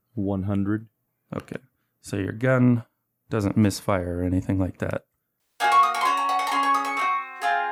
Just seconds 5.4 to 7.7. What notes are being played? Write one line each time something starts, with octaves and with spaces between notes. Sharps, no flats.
A#3 D#4 F#4 G#5
C#6
D#6
C#6
C6
C#4 F#4 A#5
A#5
F#5
F#5
A#5
C#4 G#4 C6
C#6
D#6
C#6
C4 D#4 F#4
C4 F4 G#4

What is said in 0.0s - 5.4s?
100. Okay. So your gun doesn't misfire or anything like that.